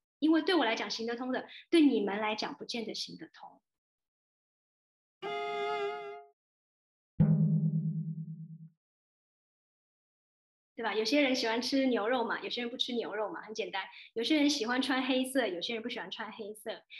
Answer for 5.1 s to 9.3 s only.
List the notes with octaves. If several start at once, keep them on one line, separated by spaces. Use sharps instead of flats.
G#4 F5
D#3 E3 G3 G#3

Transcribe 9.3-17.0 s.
对吧？有些人喜欢吃牛肉嘛，有些人不吃牛肉嘛，很简单。有些人喜欢穿黑色，有些人不喜欢穿黑色。